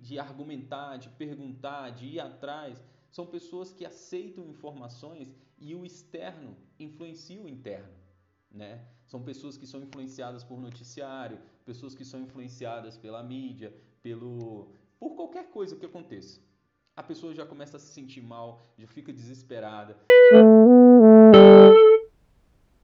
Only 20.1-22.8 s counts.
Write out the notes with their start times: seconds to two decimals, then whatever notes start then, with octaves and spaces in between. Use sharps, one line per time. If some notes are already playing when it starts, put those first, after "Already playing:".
Already playing: B4
20.32 A3
20.66 B3
21.00 A3
21.33 G3 A4